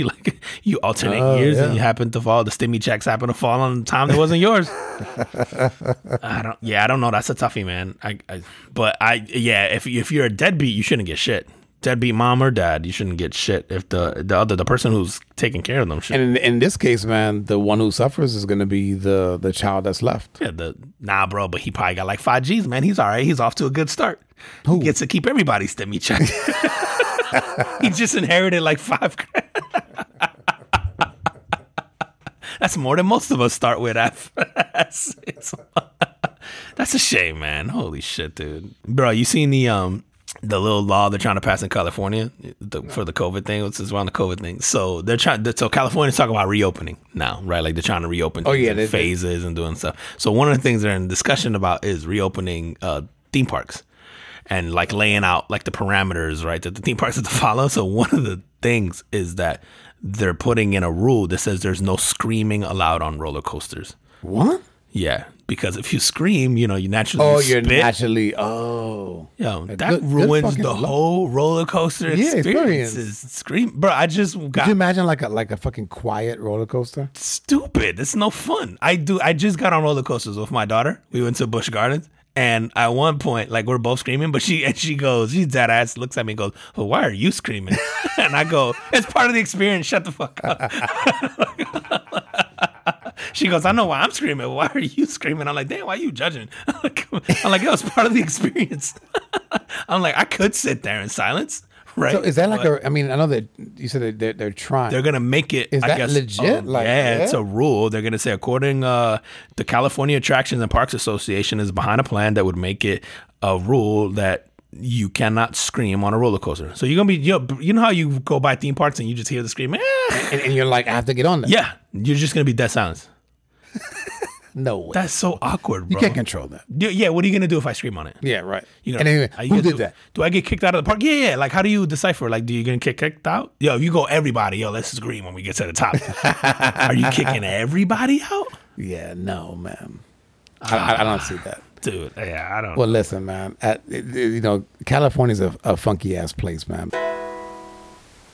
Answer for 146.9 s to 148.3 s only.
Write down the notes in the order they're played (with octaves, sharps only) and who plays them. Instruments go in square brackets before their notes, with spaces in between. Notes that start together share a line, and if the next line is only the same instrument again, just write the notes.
[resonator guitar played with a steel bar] G#3 E4 F#4 B4